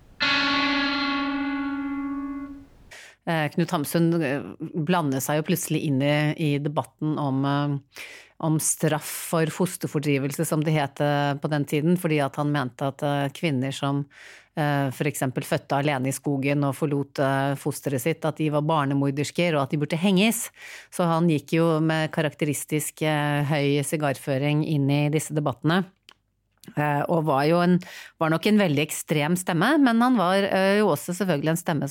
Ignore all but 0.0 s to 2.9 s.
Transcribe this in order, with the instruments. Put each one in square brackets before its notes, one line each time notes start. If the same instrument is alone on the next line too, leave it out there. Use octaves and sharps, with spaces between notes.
[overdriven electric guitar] C#4 D4